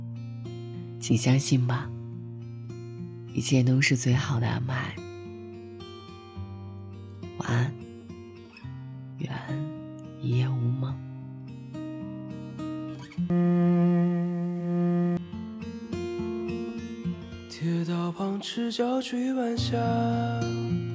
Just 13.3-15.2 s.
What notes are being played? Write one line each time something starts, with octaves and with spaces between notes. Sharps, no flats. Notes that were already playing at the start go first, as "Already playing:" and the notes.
Already playing: F3
F3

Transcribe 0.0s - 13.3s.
请相信吧，一切都是最好的安排。晚安，愿一夜无梦。